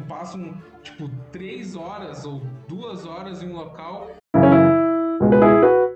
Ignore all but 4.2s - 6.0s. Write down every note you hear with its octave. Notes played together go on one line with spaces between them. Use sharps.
F#2 C#3 E3 E4
C#4
E4
C#2 B2 G#3
B4
E4 G#4
F#4 B4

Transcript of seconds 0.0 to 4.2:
passa um, tipo, três horas ou duas horas em um local